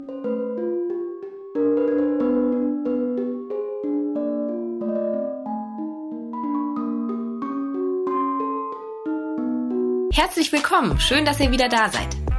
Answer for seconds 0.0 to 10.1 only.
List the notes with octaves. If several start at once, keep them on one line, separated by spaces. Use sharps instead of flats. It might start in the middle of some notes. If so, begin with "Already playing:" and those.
Already playing: C#4
C5
A3 B4
F4
G4
G4
D4 A#4
B4
D4
C5
B3 B4
D4
B3 B4
G4
G#4 C5
D4
A#3 D5
F4
A3 D5
D#5
D5
C4
A3 G#5
D#4
A#3
B5
D4
C#6
A#3 D#6
G4 D#6
C#4 C#6
F#4
C#4 C6
A4
A4
D#4
B3
F#4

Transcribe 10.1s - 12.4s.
Herzlich willkommen, schön, dass ihr wieder da seid.